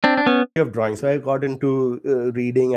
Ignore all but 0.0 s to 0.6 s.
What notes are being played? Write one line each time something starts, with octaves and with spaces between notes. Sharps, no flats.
C4 D4
D4
B3 C#4